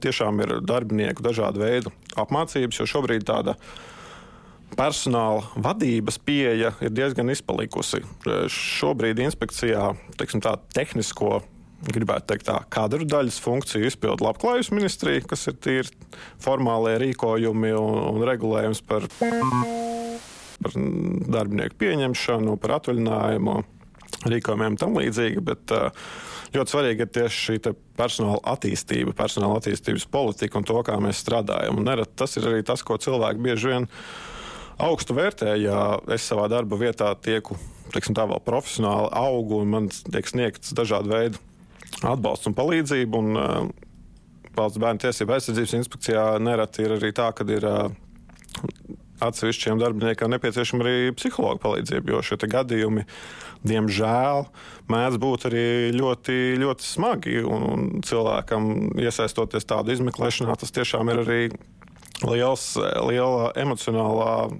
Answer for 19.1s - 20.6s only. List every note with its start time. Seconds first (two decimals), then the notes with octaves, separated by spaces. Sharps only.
19.21 A#3
19.32 A#3
19.42 C3
19.52 B2
19.62 A#3